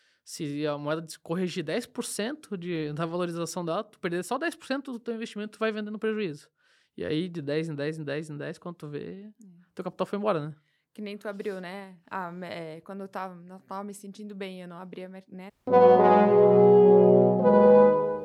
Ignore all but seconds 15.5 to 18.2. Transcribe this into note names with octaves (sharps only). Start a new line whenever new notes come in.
G#2 F#3 B3
G#3
B2 F#3 G#4
B2 F#3
D#2 D#3 G#3 B4